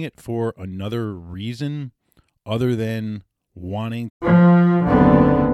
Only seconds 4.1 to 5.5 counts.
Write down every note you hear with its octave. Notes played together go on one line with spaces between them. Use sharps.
F3
F#1 D#2 D3 B3 C4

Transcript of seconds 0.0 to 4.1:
it for another reason other than wanting